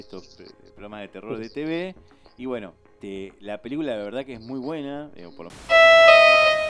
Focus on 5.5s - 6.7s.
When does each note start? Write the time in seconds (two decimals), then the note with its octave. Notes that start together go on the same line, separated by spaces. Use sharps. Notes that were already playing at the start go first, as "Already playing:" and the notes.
5.71 E5
6.08 D#5